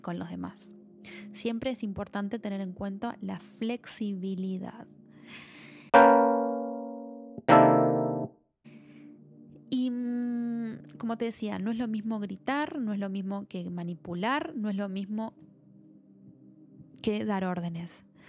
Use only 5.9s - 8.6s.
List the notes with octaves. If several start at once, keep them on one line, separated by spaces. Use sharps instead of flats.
A#3 C#4 A#4 B4 G5 A5
C3 D#3 A#3 D4 E4 A4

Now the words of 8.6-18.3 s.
Y mm, como te decía, no es lo mismo gritar, no es lo mismo que manipular, no es lo mismo que dar órdenes.